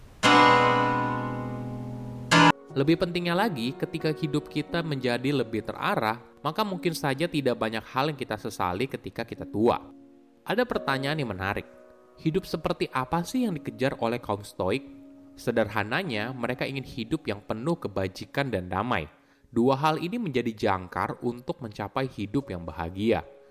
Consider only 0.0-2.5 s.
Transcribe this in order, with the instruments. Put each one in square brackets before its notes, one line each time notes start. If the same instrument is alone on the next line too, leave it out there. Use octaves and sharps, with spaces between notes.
[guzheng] B2 G#3 B3 C4 D4 F#4
E3 G#3 D4 F4 A#4 B4